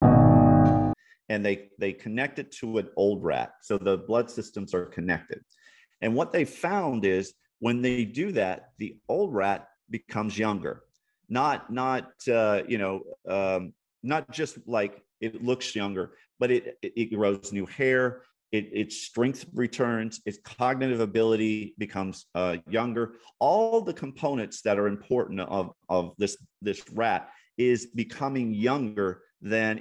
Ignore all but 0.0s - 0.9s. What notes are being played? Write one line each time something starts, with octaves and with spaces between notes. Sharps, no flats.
G#1 B2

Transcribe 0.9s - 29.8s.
and they, they connect it to an old rat. So the blood systems are connected. And what they found is when they do that, the old rat becomes younger, not not uh, you know um, not just like it looks younger, but it it, grows new hair. It, its strength returns, its cognitive ability becomes uh, younger. All the components that are important of, of this, this rat is becoming younger than